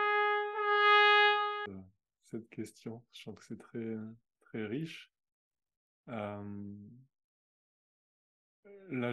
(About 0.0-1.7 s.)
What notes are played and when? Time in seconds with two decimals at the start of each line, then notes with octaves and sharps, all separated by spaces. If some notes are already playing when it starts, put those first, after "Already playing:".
Already playing: G#4
0.56 G#4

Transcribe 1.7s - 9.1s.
euh, cette question. Je sens que c'est très, euh, riche. La